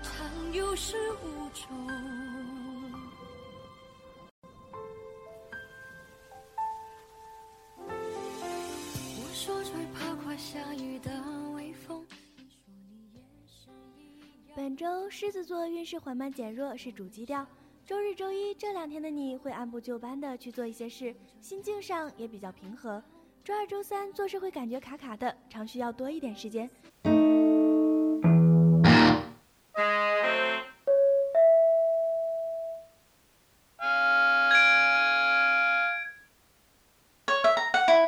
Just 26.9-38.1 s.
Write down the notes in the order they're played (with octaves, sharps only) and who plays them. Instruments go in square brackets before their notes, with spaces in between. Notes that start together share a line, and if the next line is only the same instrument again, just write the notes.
[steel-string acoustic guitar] A3 D#4
[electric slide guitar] E2
[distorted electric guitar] D#2 A#2 [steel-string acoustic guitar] A#3 G4
[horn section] G#3 [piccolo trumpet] D#5
[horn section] F#3 A3 C4
[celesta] C#5
E5
[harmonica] F5 G#5
[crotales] G#6 D7
[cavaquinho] C#5
E5
A#5
F#5
E4